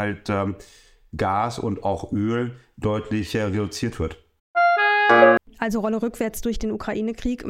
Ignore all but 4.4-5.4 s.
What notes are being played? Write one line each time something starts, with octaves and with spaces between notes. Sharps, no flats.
F5
G#4
A#2
C#5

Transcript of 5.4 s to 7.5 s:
Also Rolle rückwärts durch den Ukraine-Krieg.